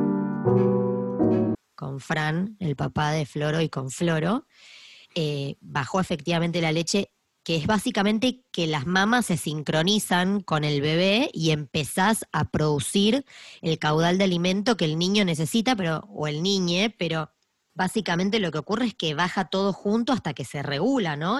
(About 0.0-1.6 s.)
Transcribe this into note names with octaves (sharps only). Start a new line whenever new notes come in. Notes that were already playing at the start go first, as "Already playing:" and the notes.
Already playing: D3 G3 A#3 D4
B2 G3 B3
A2 F#3 A#3 D#4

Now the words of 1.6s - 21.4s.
con Fran, el papá de Floro, y con Floro, eh, bajó efectivamente la leche, que es básicamente que las mamas se sincronizan con el bebé y empezás a producir el caudal de alimento que el niño necesita, pero, o el niñe, pero básicamente lo que ocurre es que baja todo junto hasta que se regula, ¿no?